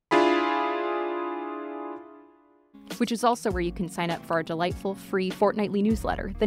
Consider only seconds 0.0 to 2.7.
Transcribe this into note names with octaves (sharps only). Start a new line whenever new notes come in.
D4 E4 F4 G#4 B5